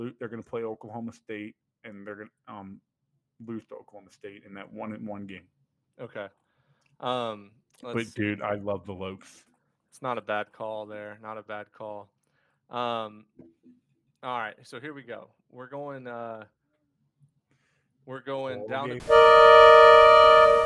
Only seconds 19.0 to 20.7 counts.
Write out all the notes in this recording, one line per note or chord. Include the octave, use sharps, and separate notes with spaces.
A#4 D5 D#5